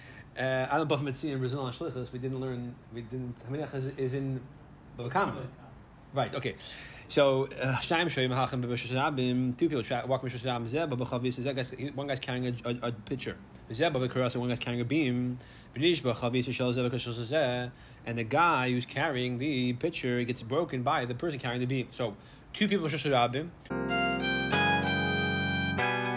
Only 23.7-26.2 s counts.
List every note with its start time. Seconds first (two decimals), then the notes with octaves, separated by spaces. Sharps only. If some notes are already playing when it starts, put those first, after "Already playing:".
Already playing: C2 C3 F3 A#3
23.89 F5
24.21 G5
24.52 F#2 C#3 E3 G#3 G#5
24.84 G5
25.78 B2 G3 B3 G#5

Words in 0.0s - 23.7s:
uh, I don't know if in Brazil on Shlichus, we didn't learn, we didn't, Haminiach is, is in Bava Kama. Right, okay. So, uh, Shnaim Shoyim Hachim B'Rosh Hashanah, two people tra- walking Rosh Hashanah, Zeh Baba Chavis, Zeh guys- one guy's carrying a, a, a pitcher. Zeh Baba Karasa, one guy's carrying a beam. V'nish Ba Chavis Shel Zeh B'Rosh Zeh, and the guy who's carrying the pitcher gets broken by the person carrying the beam. So, two people Hashanah,